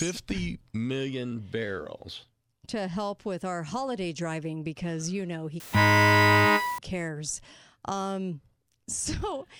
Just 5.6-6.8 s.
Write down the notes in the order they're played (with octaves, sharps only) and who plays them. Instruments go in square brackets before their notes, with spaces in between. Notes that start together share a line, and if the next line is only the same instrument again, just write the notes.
[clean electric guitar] G#2 [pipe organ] G#3 D#4 [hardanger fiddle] B5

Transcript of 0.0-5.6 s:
50 million barrels. to help with our holiday driving because you know he